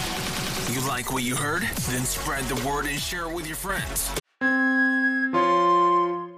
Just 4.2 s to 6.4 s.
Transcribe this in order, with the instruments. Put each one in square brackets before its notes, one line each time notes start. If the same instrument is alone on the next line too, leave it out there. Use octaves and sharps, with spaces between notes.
[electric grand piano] C4 [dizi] G#6
[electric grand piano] F3 F4 C#5 [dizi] C6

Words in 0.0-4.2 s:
You like what you heard? Then spread the word and share it with your friends.